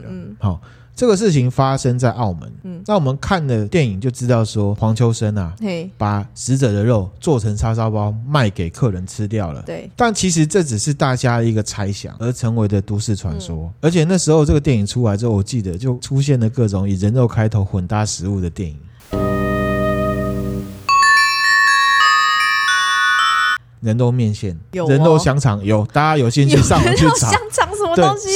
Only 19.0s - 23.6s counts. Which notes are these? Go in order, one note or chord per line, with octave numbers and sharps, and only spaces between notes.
B1 G2 D#5
C#6
A6
D7
A#6
G#6
D#6
D7
F#6
E6